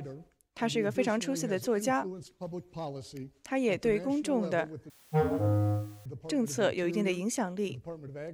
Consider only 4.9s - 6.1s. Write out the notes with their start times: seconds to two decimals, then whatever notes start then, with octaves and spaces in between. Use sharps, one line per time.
5.14 D#3
5.22 F2
5.29 F#2
5.37 G#2